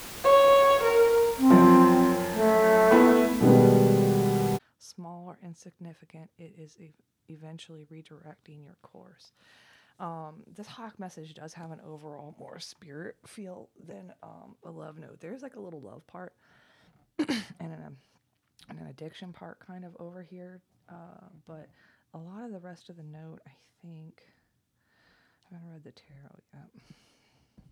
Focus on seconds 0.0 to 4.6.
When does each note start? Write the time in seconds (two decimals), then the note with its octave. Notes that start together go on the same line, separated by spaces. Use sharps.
0.24 C#5
0.83 A#4
1.38 C4
1.50 F#2 F3
2.34 A3
2.91 B3 E4
3.41 B2 D#3 G3 G#3 B3